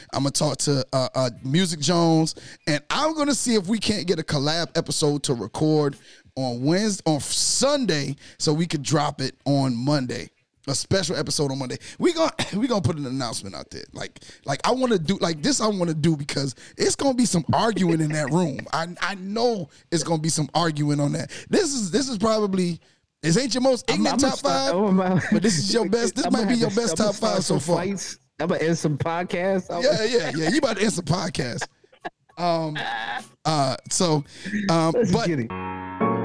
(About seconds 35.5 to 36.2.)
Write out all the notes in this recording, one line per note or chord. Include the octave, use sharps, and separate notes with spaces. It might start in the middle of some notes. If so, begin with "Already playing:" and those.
Already playing: F#2 F#3 C#6
A#2 F#3 A3 C#4 C#6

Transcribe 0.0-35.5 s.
I'm gonna talk to uh, uh, Music Jones, and I'm gonna see if we can't get a collab episode to record on Wednesday, on Sunday, so we could drop it on Monday. A special episode on Monday. We gonna we gonna put an announcement out there. Like like I want to do like this. I want to do because it's gonna be some arguing in that room. I I know it's gonna be some arguing on that. This is this is probably this ain't your most I'm- ignorant top start- five, I'ma- but this is your best. This I'ma might be your to- best top five so far. Fights. I'm gonna end some podcasts. I'm Yeah, yeah, yeah. You about to end some podcast. Um, uh, so, um, Let's but